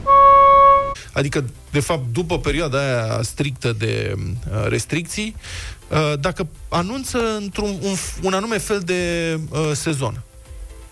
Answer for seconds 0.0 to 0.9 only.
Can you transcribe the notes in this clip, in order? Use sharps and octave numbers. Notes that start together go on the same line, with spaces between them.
C#5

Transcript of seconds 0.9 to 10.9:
adică de fapt după perioada aia strictă de uh, restricții, uh, dacă anunță într-un un, un anume fel de uh, sezon.